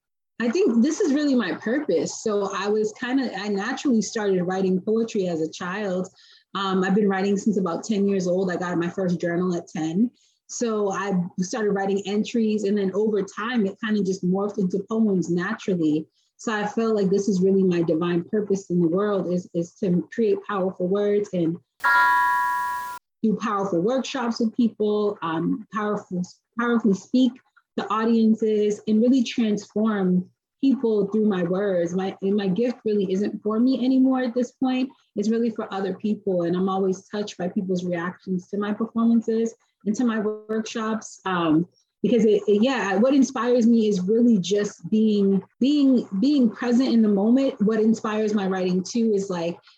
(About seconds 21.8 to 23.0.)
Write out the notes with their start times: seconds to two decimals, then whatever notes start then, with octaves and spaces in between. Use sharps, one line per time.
21.84 B5 C#6 F6 G#6 A#6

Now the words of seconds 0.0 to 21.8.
I think this is really my purpose. So I was kind of, I naturally started writing poetry as a child. Um, I've been writing since about 10 years old. I got my first journal at 10. So I started writing entries, and then over time, it kind of just morphed into poems naturally. So I felt like this is really my divine purpose in the world is, is to create powerful words and